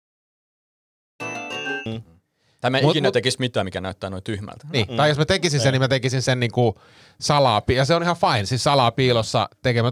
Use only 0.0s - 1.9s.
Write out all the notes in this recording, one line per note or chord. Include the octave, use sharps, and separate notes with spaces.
D#2 A#2 E3 A3 B3 D4 E7
F5
D3 F#4 C5 F7
C#4 G#4 G5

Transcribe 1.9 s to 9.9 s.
Mm. Tai mä en Mut- ikinä mut- tekisi mitään, mikä näyttää noin tyhmältä. Niin, mm. tai jos mä tekisin sen, niin mä tekisin sen niinku salaa, pi- ja se on ihan fine, siis salaa piilossa tekemään.